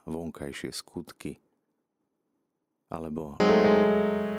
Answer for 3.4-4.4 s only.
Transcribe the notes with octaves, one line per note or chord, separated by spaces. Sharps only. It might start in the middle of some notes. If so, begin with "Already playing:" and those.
Already playing: F#3 G#3 C4 D#4
A3
G#3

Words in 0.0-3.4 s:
vonkajšie skutky, alebo